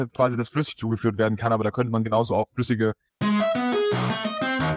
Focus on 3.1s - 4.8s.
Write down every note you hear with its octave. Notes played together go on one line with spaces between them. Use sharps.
G#3
E5
B3
G#4
B1
A3
D#5
C4
D#2